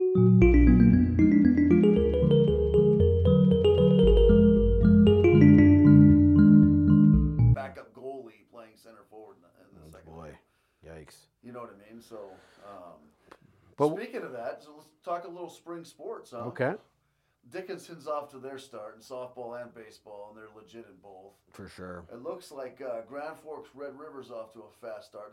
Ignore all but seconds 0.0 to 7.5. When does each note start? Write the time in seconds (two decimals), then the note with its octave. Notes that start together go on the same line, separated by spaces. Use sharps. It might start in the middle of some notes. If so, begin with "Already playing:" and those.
Already playing: F#4
0.15 A#2 F#3
0.41 A#1 F4
0.54 D4
0.67 A#2 F#3 B3
0.80 A#3
0.93 F2 B3
1.19 F3 G#3 D#4
1.32 D4
1.44 F2 B3
1.58 D4
1.71 F3 G#3 F4
1.84 G#4
1.96 D2 A#4
2.14 B4
2.22 D3 F3 G#3
2.31 A#4
2.48 D2 G#4
2.74 D3 F3 G#3 G#4
3.00 F2 A#4
3.25 D3 F#3 B4
3.51 F2 A#4
3.65 G#4
3.77 D3 F#3 B4
3.91 B4
3.99 A#4
4.03 G#1 G#4
4.17 A#4
4.29 F#2 F3 G#3
4.55 G#1
4.81 F#2 F3 G#3
5.07 F#2 G#4
5.24 F4
5.33 D3 G#3
5.41 D4
5.58 F#2 D4
5.84 D3 G#3
6.10 F2
6.36 D#3 G#3
6.62 F2
6.88 D#3 G#3
7.14 B1
7.39 A#2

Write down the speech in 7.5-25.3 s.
backup goalie playing center forward in the, in the Oh, second boy, half. yikes. You know what I mean? So, um, But- speaking of that, so let's talk a little spring sports. Huh? Okay, Dickinson's off to their start in softball and baseball, and they're legit in both. for sure. It looks like uh, Grand Forks Red River's off to a fast start.